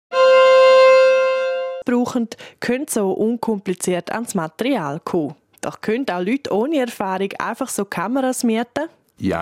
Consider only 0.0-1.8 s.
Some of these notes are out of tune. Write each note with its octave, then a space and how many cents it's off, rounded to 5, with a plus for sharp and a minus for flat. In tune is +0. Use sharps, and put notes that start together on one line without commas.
C5 +0 F5 +0